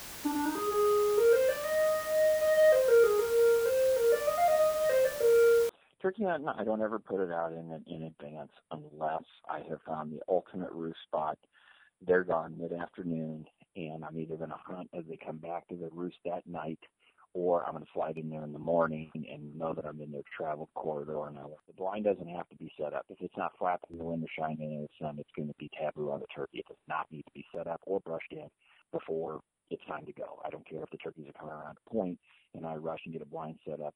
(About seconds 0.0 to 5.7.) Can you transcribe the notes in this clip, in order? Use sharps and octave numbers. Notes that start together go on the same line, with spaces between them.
D4
D4
D#4
G#4
G#4
A#4
C5
D5
D#5
D#5
D#5
C5
A#4
G#4
A#4
C5
A#4
D5
D#5
F5
D#5
D#5
D#5
C5
D5
A#4